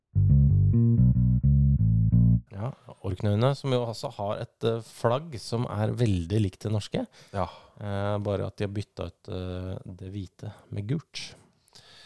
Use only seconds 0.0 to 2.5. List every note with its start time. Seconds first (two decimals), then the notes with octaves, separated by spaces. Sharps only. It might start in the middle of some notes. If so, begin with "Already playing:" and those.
0.16 G1
0.30 C#2
0.49 G1
0.73 A#2
0.98 B1
1.15 B1
1.44 C#2
1.79 A1
2.12 A#1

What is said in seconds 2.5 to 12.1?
Ja, Orknøyene, som jo altså har et flagg som er veldig likt det norske. Ja. Eh, bare at de har bytta ut eh, det hvite med gult.